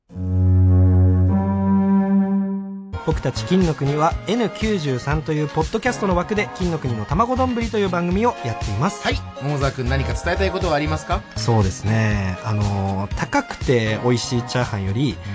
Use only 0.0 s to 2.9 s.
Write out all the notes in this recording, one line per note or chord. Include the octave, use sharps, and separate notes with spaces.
F#2
G3